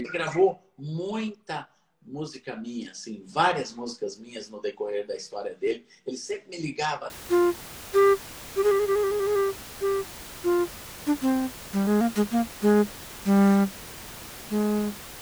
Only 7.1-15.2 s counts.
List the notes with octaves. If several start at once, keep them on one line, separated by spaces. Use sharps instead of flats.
F4
G4
G4
G#4
G4
G#4
G4
G#4
G4
G#4
G4
G#4
G4
G4
F4
D4
C4
G3
G#3
A#3
G#3
A#3
G#3
G3
G#3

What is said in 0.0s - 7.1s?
ele gravou muita música minha, assim, várias músicas minhas no decorrer da história dele. Ele sempre me ligava,